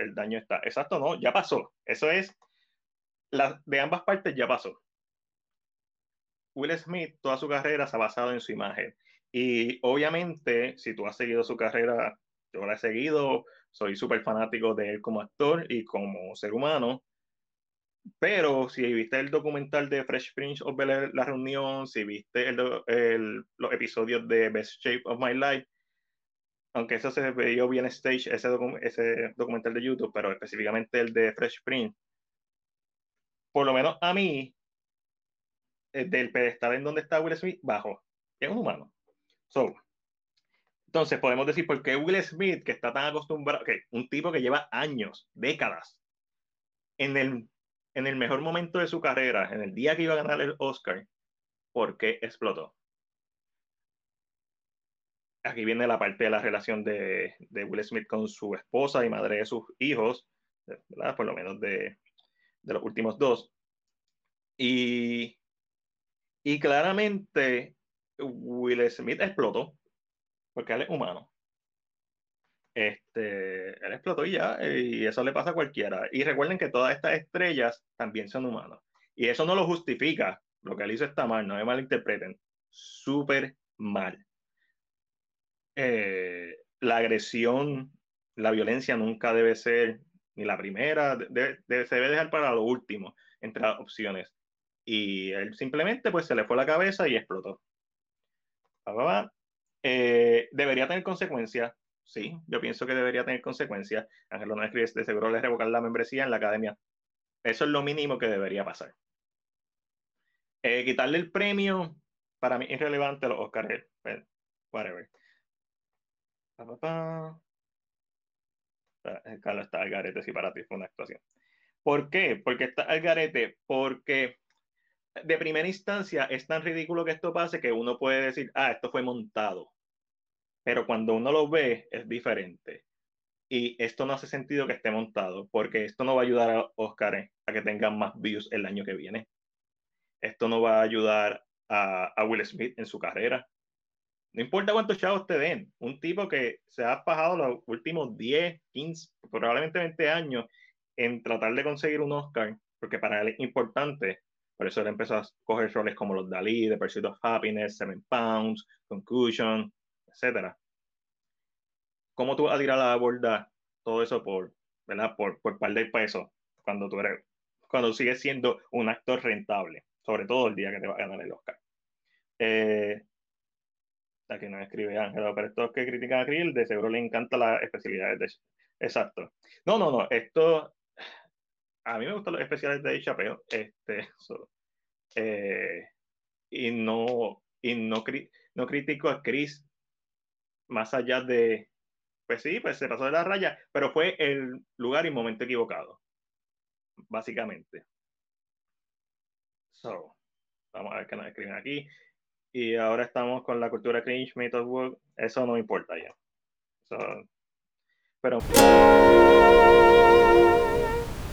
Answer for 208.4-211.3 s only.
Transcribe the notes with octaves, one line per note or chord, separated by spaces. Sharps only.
G#3 C#4 F4 A#4 C5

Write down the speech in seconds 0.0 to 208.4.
el daño está. Exacto, no, ya pasó. Eso es, la, de ambas partes ya pasó. Will Smith, toda su carrera se ha basado en su imagen. Y obviamente, si tú has seguido su carrera, yo la he seguido, soy súper fanático de él como actor y como ser humano. Pero si viste el documental de Fresh Prince of Bel La Reunión, si viste los episodios de Best Shape of My Life, aunque eso se veía bien stage, ese, ese documental de YouTube, pero específicamente el de Fresh Print, por lo menos a mí, eh, del pedestal en donde está Will Smith, bajo. Es un humano. So, entonces podemos decir por qué Will Smith, que está tan acostumbrado, que un tipo que lleva años, décadas, en el, en el mejor momento de su carrera, en el día que iba a ganar el Oscar, ¿por qué explotó? aquí viene la parte de la relación de, Will Smith con su esposa y madre de sus hijos, ¿verdad? por lo menos de, los últimos dos. Y, y claramente Will Smith explotó, porque él es humano. Este, él explotó y ya, y eso le pasa a cualquiera. Y recuerden que todas estas estrellas también son humanos. Y eso no lo justifica. Lo que él hizo está mal, no me malinterpreten. Súper mal. Eh, la agresión, la violencia nunca debe ser ni la primera, se debe dejar para lo último entre las opciones. Y él simplemente pues se le fue la cabeza y explotó. Eh, debería tener consecuencias, sí, yo pienso que debería tener consecuencias. Ángel no escribe, de seguro le revocar la membresía en la academia. Eso es lo mínimo que debería pasar. Eh, quitarle el premio, para mí es irrelevante los Oscars, whatever. Pa, Carlos está al garete, sí, para ti fue una actuación. ¿Por qué? Porque está al garete, porque de primera instancia es tan ridículo que esto pase que uno puede decir, ah, esto fue montado. Pero cuando uno lo ve es diferente. Y esto no hace sentido que esté montado, porque esto no va a ayudar a Oscar a que tengan más views el año que viene. Esto no va a ayudar a, a Will Smith en su carrera. No importa cuántos chavos te den, un tipo que se ha bajado los últimos 10, 15, probablemente 20 años en tratar de conseguir un Oscar, porque para él es importante, por eso él empezó a coger roles como los Dalí, The Pursuit of Happiness, Seven Pounds, Conclusion, etc. ¿Cómo tú vas a tirar a la borda todo eso por, ¿verdad? Por, por par de pesos cuando tú eres, cuando sigues siendo un actor rentable, sobre todo el día que te va a ganar el Oscar? Eh, aquí no escribe Ángelo, pero estos que critican a Krill, de seguro le encanta las especialidades de... Exacto. No, no, no, esto... A mí me gustan las especiales de Chapeo, este, eh, y no, y no, no critico a Chris más allá de, pues sí, pues se pasó de la raya, pero fue el lugar y momento equivocado, básicamente. So, vamos a ver qué nos escriben aquí y ahora estamos con la cultura cringe, method work, eso no importa ya. pero